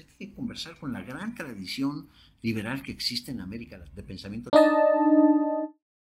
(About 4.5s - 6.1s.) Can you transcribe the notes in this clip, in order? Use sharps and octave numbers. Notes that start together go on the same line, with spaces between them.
D4 D#4 D#5 A5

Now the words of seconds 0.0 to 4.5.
hay que conversar con la gran tradición liberal que existe en América, de pensamiento